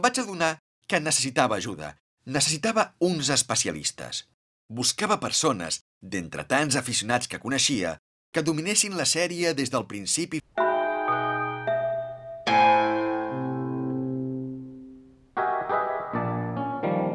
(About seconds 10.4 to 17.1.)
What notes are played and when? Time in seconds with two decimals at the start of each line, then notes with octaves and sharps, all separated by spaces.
10.58 D#4 F#4 G#4 E5 G5 B5
11.08 B2 F#6
11.67 E5
12.47 A2 C5 G#5
13.31 C3
15.37 F#4 G4 A#4 D#5 E5 G#5
15.69 G4 G#4 B4 D#5 E5
16.13 A#1 A#2 D5 A5
16.57 C#4
16.83 D#3 F3 G3 A#3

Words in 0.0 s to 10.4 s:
vaig adonar que necessitava ajuda, necessitava uns especialistes. Buscava persones, d'entre tants aficionats que coneixia, que dominessin la sèrie des del principi